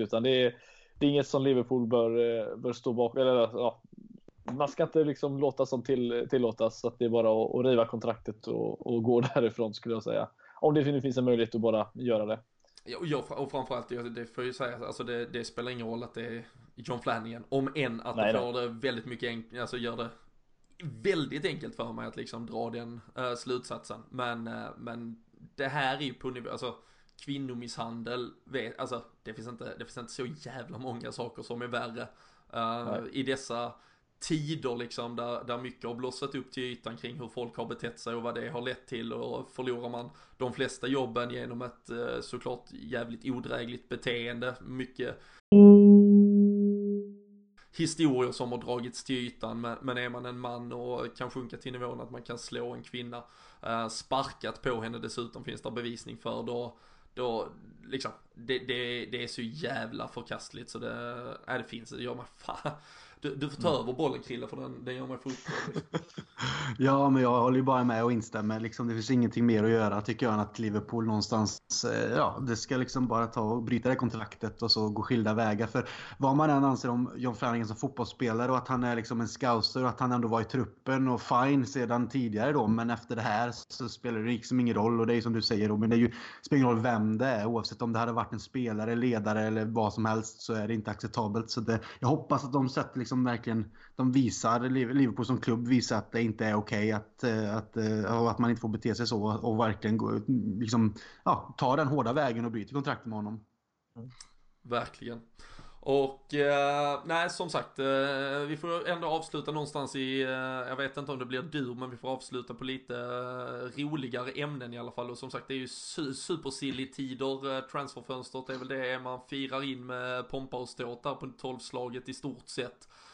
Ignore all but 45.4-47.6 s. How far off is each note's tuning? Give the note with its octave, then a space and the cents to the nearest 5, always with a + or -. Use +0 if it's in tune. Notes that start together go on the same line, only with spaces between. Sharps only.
G#3 -35